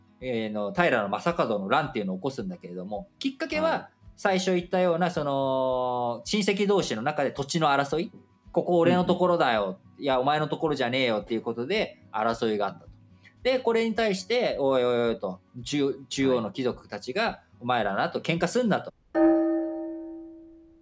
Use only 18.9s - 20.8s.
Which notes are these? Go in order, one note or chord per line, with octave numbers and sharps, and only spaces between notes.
E4 A4 C#5 D#5 G5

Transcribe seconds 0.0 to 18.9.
えーの平将門の乱っていうのを起こすんだけれどもきっかけはは最初言ったようなその親戚同士の中で土地の争い。ここ俺のところだよ、いやお前のところじゃねえよっていうことで争いがあったと。でこれに対しておいおいおいと中中央の貴族たちが、お前らなと喧嘩すんなと。